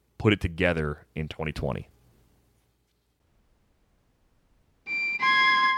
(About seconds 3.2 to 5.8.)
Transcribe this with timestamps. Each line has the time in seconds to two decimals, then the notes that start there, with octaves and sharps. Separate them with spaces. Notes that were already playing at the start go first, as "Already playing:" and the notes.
4.88 D7
5.20 C6 G#6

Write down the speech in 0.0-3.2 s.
put it together in 2020?